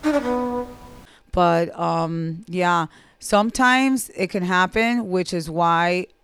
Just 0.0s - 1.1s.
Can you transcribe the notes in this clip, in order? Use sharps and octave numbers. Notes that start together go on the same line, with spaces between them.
D#4
D4
B3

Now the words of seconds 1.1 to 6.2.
But um, yeah, sometimes it can happen, which is why